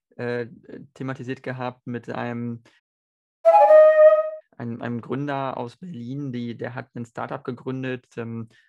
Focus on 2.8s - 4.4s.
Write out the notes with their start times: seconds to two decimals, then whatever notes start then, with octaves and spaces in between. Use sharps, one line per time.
3.45 E5
3.52 G#5
3.59 D5
3.67 D#5